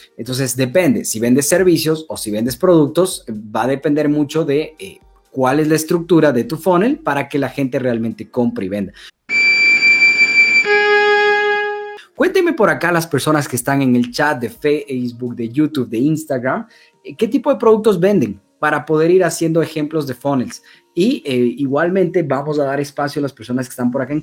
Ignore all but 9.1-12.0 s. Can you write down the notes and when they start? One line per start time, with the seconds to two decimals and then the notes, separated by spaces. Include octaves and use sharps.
9.31 D7
10.67 G#4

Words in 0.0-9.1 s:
Entonces depende, si vendes servicios o si vendes productos, va a depender mucho de eh, cuál es la estructura de tu funnel para que la gente realmente compre y venda.